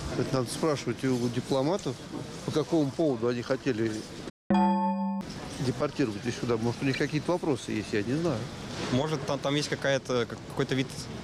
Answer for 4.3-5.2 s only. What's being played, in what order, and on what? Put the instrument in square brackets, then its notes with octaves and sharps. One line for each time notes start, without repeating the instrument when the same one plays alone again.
[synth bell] G3 A5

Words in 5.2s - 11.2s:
депортировать их сюда. Может, у них какие-то вопросы есть, я не знаю. Может, там, там есть какая-то, какой-то вид